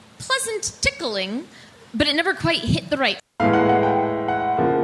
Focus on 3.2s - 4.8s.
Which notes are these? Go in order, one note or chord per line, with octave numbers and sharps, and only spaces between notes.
A2 E3 G#3 F5
F#5
F#5
G5
F#5
C#3 F3 A#3